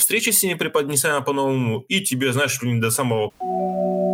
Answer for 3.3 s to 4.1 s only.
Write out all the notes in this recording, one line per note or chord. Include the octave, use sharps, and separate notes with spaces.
F#3 B3 F#4 F#5
E5
D5
E5
F#3 B3 F#4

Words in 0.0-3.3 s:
встреча с ними преподнесена по-новому, и тебе, знаешь, не до самого